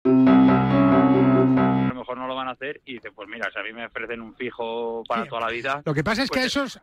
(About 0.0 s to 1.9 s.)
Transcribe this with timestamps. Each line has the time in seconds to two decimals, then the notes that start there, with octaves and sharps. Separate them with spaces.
0.05 C3
0.27 C2
0.48 C2
0.70 C#4
0.92 C2
1.14 C3
1.35 C3
1.57 C2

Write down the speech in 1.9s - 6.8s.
lo mejor no lo van a hacer y dicen pues mira si a mí me ofrecen un fijo para toda la vida lo que pasa es que a pues esos